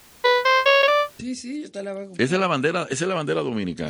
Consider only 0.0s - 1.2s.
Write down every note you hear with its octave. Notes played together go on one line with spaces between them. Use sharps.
B4
C5
C#5
C#5
D5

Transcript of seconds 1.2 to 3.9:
Sí, sí, yo te la veo. Esa es la bandera, esa es la bandera dominicana.